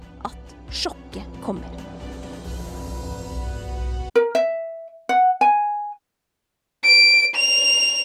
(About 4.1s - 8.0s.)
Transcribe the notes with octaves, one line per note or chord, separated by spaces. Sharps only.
A#4
E5
F#5
G#5
D7
F7